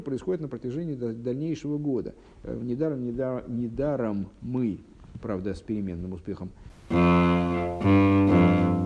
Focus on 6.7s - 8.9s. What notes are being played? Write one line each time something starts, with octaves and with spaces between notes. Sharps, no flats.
F2
G2
F2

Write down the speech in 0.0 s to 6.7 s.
происходит на протяжении дальнейшего года. Э, недаром, недаром, недаром мы, правда, с переменным успехом,